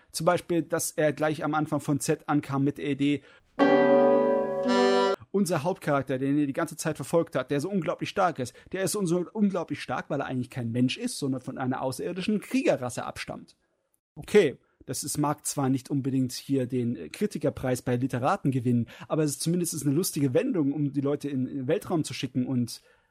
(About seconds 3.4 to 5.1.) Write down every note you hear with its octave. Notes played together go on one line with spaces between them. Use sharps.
D3 A3 B3 C#4 G4 C#5
G3 B3